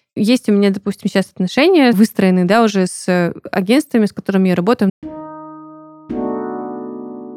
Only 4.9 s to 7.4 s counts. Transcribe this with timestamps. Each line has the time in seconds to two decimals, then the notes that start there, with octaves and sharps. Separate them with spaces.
5.03 D#4
6.10 A3 B3 D4 D#4 F#4